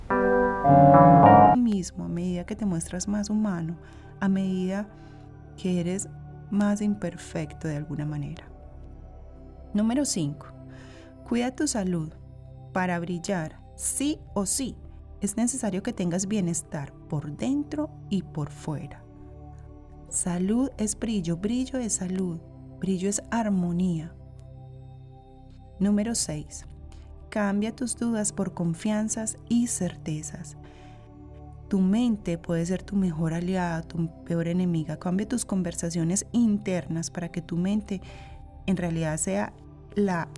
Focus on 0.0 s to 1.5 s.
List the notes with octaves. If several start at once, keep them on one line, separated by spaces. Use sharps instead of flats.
G3 B3
F#2 D3 C#4 F5
E3
G#2 A#4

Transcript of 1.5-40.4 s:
mismo, a medida que te muestras más humano, a medida que eres más imperfecto de alguna manera. Número 5. Cuida tu salud. Para brillar, sí o sí, es necesario que tengas bienestar por dentro y por fuera. Salud es brillo, brillo es salud, brillo es armonía. Número 6. Cambia tus dudas por confianzas y certezas. Tu mente puede ser tu mejor aliada, tu peor enemiga. Cambia tus conversaciones internas para que tu mente en realidad sea la